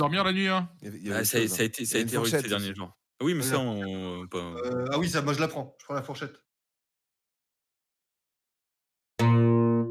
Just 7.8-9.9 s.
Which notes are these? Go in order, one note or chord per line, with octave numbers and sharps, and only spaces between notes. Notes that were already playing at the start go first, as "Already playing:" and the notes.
A#2